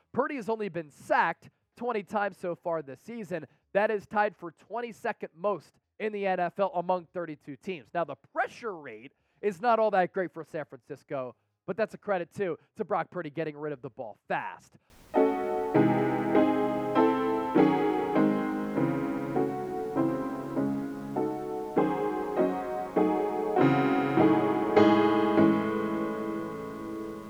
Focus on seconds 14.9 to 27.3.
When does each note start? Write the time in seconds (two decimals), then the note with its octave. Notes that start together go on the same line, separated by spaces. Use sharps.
15.14 A3 C#4 F#4 A4 D#5
15.74 C3 E3 G#3 D#4 G#4
16.35 C4 D#4 G#4 D#5
16.95 C4 E4 A4
17.55 D#3 F#3 C#4 G#4
18.15 D#3 G#3 C4
18.76 C#3 E3 C4
19.35 A3 C#4 F#4
19.96 C#3 E3 C4 E4 C5
20.56 C#3 G#3 C#4
21.16 A3 D#4 F#4 A4
21.76 D#3 F#3 C#4 G#4 C5
22.37 F#3 C#4 F#4 C5 D#5
22.96 F#3 A3 D#4 G#4
23.56 C#3 E3 C4 F#4
24.17 A2 F#3 A3 D#4 G#4
24.76 A2 G#3 D#4 G#4 D#5
25.37 A2 E3 G#3 C#4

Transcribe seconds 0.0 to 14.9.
Purdy has only been sacked 20 times so far this season. That is tied for 22nd most in the NFL among 32 teams. Now, the pressure rate is not all that great for San Francisco, but that's a credit too to Brock Purdy getting rid of the ball fast.